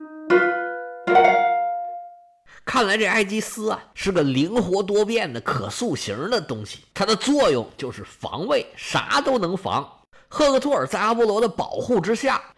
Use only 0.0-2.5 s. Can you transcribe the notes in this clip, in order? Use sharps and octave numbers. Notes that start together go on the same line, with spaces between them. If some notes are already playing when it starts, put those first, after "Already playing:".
Already playing: D#4
F4 B4
F4 A#4 F5
F#5
F5